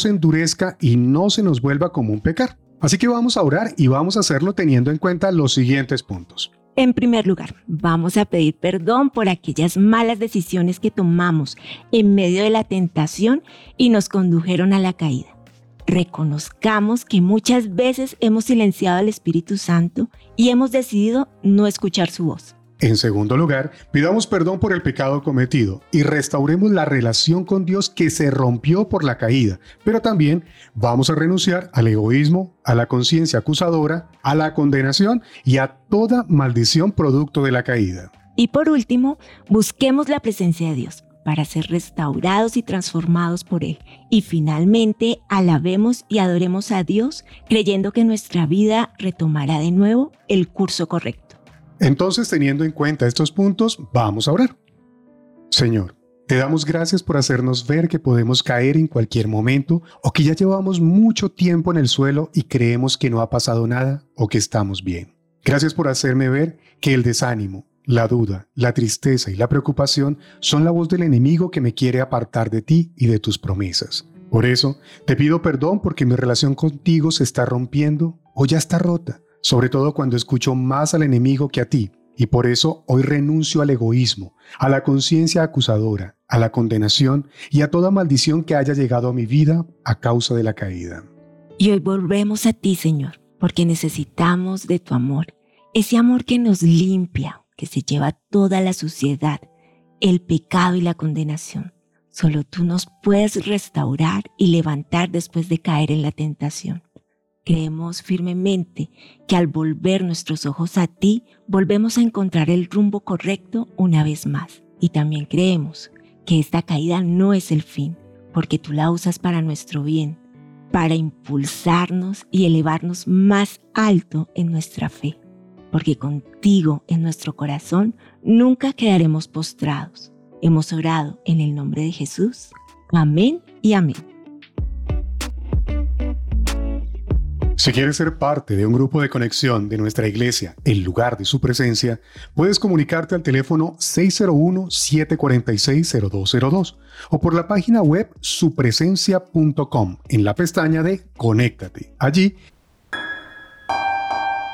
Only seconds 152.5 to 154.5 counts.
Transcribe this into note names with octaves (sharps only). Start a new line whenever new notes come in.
G#6
G5
G5